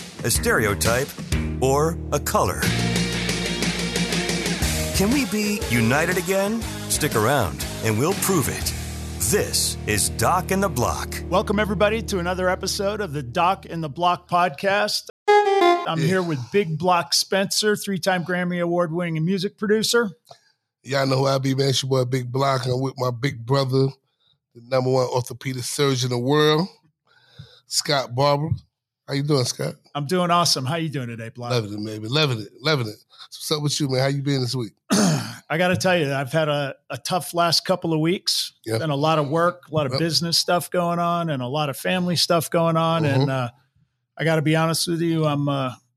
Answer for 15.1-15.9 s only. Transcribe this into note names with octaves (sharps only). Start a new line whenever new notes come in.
G#4
G4
F4